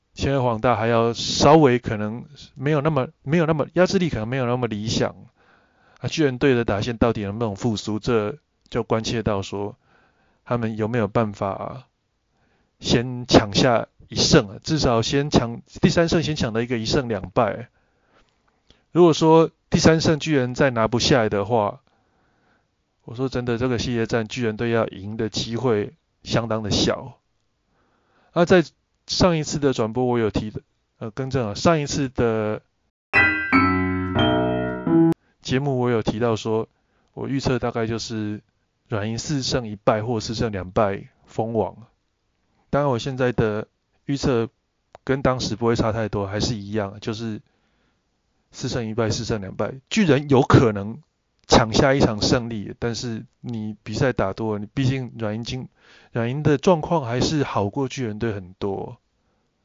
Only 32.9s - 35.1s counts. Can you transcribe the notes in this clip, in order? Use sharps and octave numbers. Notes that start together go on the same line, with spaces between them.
F6 G6 B6 D#7 E7
F#2 E6 C#7
B1 G7
E3